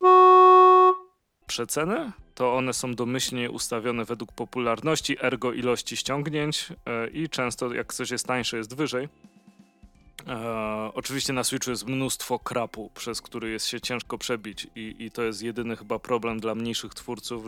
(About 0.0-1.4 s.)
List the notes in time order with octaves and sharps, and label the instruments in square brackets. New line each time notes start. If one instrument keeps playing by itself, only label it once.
[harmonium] F#4